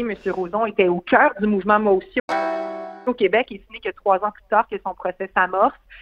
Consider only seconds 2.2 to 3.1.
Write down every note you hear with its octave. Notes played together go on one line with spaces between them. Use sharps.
G3 E4 F#4